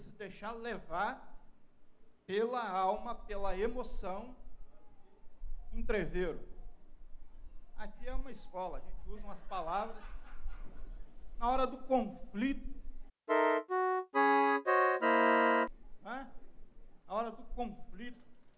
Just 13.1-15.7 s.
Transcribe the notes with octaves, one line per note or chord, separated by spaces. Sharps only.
D#4 A4 A#4 E5 C6
F#4
C#4 G#4 C#5 B5 D#6
F#4 C5 C#5 D#5
A#3 E4 C5 D#5 B5 F6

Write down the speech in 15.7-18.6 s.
né? a hora do conflito.